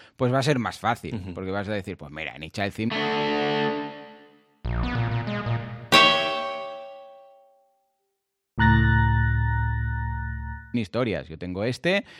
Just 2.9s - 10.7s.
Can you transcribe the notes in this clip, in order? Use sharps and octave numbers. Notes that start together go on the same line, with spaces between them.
A3 D4
A#1
B3
A#2
A#2
G#3
A#2
G4 C#5 E5 G5
C#2 A2 A#5 F#6 A6 A#6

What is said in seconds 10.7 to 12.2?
ni historias, yo tengo este,